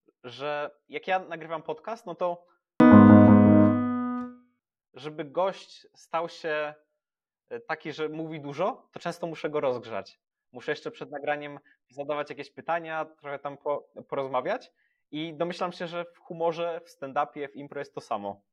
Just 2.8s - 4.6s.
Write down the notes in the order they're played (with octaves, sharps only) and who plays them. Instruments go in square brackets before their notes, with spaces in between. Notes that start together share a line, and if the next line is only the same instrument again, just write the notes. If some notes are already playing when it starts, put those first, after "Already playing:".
Already playing: [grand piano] D#3 B3
G#2
G#2
G#2
D#3